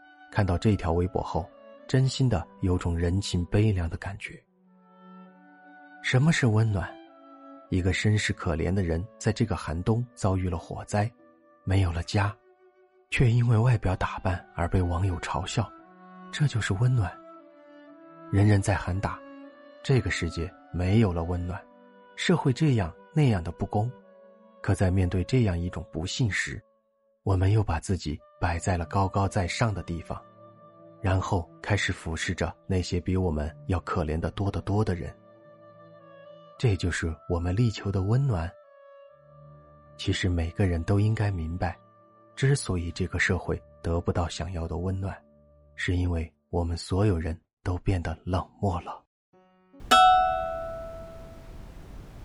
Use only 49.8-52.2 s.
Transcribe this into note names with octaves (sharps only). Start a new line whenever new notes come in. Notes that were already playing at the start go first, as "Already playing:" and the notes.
E5 F#5